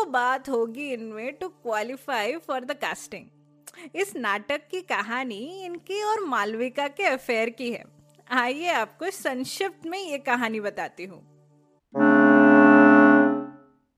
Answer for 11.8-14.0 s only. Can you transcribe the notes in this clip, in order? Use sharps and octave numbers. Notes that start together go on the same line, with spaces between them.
C#3 A3 C4 D4